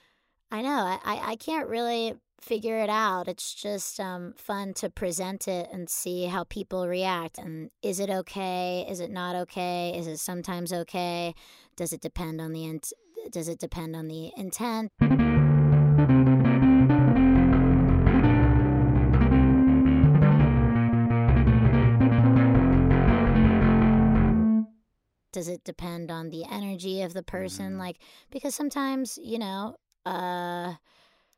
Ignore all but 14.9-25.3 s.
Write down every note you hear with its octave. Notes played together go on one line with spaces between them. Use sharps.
D3 A#3
C4
D2 A#3
D3
D2
D3
D2
D4
C3 C4
C3 C4
A3
C3 A#3
D2 C4
C3
D4
C3
A#3
F1 C4
F1
F1
E2
F1
F1
C4
A#2 D4
C2
C2
A#2
C2
C2
A#3
D2 C4
D2
D2
D2
D3
F3
D3 G3
A3
C2 A#3
A#2
A#2
A#2
A#2
C2
A#3
A#2 A3
C2
A#3
A#2
A#2 C4
A#3
A#2
C4
A#2
F1
F1
F1
F1 A#3
F1
A3
F1
F1 A3
F1
E2
F1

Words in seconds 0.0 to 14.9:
i know I, I i can't really figure it out it's just um fun to present it and see how people react and is it okay is it not okay is it sometimes okay does it depend on the int- does it depend on the intent?